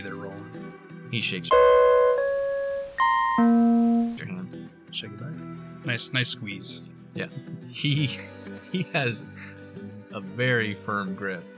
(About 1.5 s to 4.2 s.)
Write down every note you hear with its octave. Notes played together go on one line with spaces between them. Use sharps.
B4 C#5 D#5 C6
C#5
A#5 C6 A#6
A#3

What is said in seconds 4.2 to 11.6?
your hand. Shake it back. Nice, nice squeeze. Yeah. He he has a very firm grip.